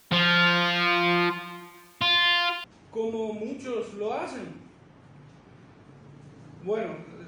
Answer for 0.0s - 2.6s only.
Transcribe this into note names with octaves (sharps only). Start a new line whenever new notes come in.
F3 F4
F4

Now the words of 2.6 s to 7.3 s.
como muchos lo hacen. Bueno,